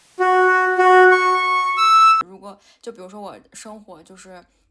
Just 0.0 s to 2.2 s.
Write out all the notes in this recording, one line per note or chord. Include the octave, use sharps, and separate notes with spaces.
F#4
F#4
C#6
E6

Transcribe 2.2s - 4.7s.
如果就比如说我生活就是。